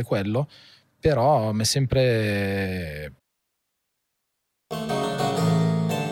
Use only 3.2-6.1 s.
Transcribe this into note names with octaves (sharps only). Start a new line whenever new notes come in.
D#2 A3 C6
C#3 F#3 D#4
D4
A#2 C#3 F#3 G3 F#4
A1 A2 G#4 A#4
G2 D3 A5 C6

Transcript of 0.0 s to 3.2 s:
quello, però mi è sempre